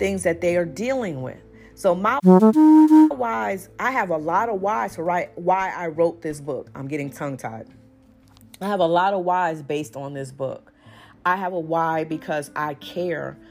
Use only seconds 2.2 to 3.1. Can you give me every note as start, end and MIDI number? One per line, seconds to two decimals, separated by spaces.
2.24 2.38 54
2.41 2.50 57
2.54 2.85 63
2.89 3.04 63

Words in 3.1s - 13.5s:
whys, I have a lot of whys to write why I wrote this book. I'm getting tongue tied. I have a lot of whys based on this book. I have a why because I care